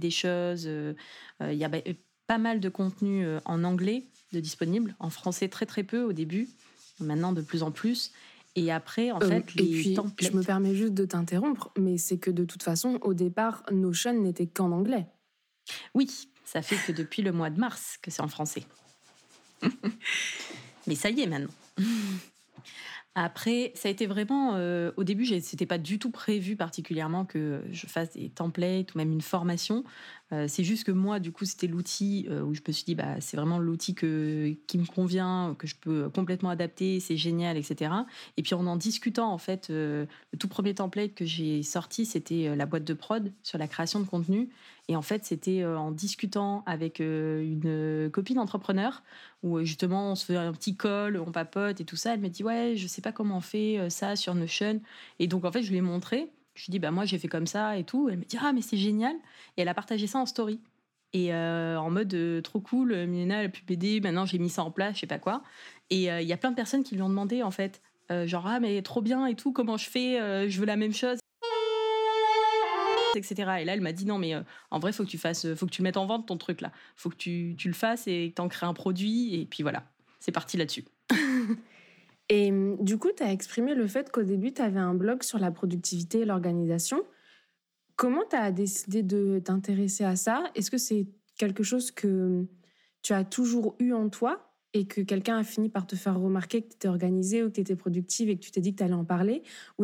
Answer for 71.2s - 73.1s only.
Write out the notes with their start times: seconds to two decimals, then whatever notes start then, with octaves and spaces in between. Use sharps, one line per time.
71.43 A#4
71.51 A4
72.64 F4
72.75 G4
72.87 A4
72.97 A#4